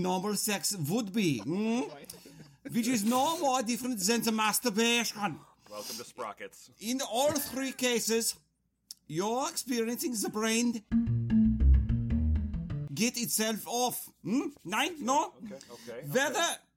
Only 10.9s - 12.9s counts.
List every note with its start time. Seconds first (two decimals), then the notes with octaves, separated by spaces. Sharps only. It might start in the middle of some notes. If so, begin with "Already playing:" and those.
10.92 A#3
11.07 A#2
11.30 A3
11.45 B1
11.60 C2
11.74 G#2
11.89 A#2
12.10 D#2
12.35 G#3
12.53 E3
12.70 D3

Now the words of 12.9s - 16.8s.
get itself off. Hmm? Nine? No? Okay. Okay. Whether